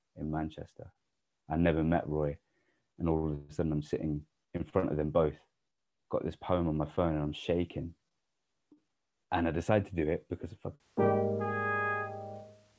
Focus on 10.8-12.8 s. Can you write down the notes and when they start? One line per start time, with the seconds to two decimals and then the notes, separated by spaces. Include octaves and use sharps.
10.97 G#2 G3 A#3 G4
11.41 G#4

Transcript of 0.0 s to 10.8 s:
in Manchester. I never met Roy. And all of a sudden, I'm sitting in front of them both, got this poem on my phone, and I'm shaking. And I decided to do it because